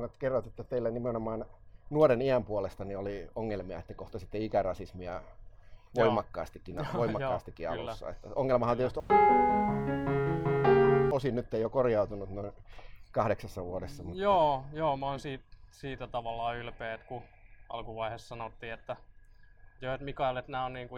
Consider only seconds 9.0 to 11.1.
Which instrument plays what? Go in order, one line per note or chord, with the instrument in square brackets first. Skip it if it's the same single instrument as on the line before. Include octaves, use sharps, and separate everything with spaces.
[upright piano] G3 [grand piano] G#4
[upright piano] B3
G#3
C#3
C#4
C#3
E3
C#3
[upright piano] A#3 [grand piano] G4
[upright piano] C#3